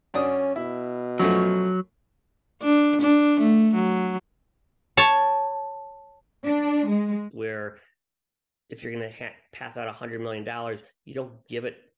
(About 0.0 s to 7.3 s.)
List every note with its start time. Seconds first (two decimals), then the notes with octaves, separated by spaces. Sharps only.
0.14 F#2 C#4 D4 D#6
0.56 B2 E4
1.20 F#2 F3 F#3 A3
2.63 D4
3.01 D4
3.41 A3
3.75 F#3
4.97 C#5 A5
6.46 D4
6.88 G#3